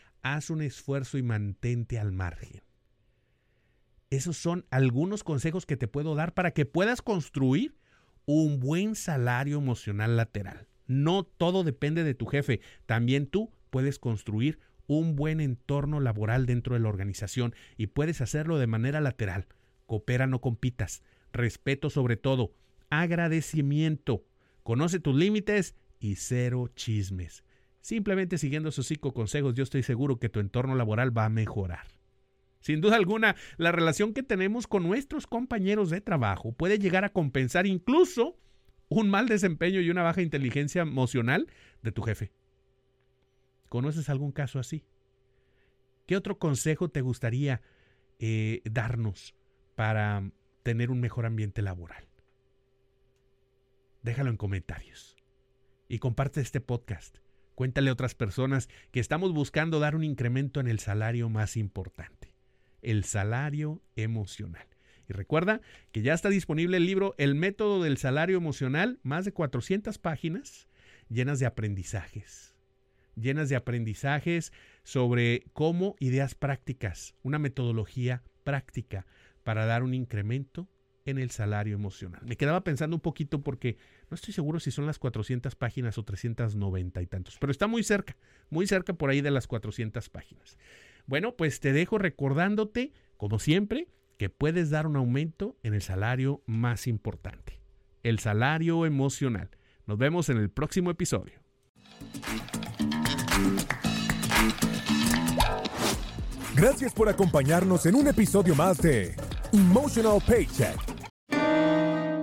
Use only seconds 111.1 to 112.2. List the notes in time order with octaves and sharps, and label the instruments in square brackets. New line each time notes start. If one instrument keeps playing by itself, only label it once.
[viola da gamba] E3 D#4 [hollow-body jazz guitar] D4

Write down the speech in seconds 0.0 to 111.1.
Haz un esfuerzo y mantente al margen. Esos son algunos consejos que te puedo dar para que puedas construir un buen salario emocional lateral. No todo depende de tu jefe, también tú puedes construir un buen entorno laboral dentro de la organización y puedes hacerlo de manera lateral. Coopera, no compitas. Respeto sobre todo. Agradecimiento. Conoce tus límites y cero chismes. Simplemente siguiendo esos cinco consejos, yo estoy seguro que tu entorno laboral va a mejorar. Sin duda alguna, la relación que tenemos con nuestros compañeros de trabajo puede llegar a compensar incluso un mal desempeño y una baja inteligencia emocional de tu jefe. ¿Conoces algún caso así? ¿Qué otro consejo te gustaría eh, darnos para tener un mejor ambiente laboral? Déjalo en comentarios y comparte este podcast. Cuéntale a otras personas que estamos buscando dar un incremento en el salario más importante el salario emocional. Y recuerda que ya está disponible el libro El método del salario emocional, más de 400 páginas llenas de aprendizajes, llenas de aprendizajes sobre cómo ideas prácticas, una metodología práctica para dar un incremento en el salario emocional. Me quedaba pensando un poquito porque no estoy seguro si son las 400 páginas o 390 y tantos, pero está muy cerca, muy cerca por ahí de las 400 páginas. Bueno, pues te dejo recordándote, como siempre, que puedes dar un aumento en el salario más importante, el salario emocional. Nos vemos en el próximo episodio. Gracias por acompañarnos en un episodio más de Emotional Paycheck,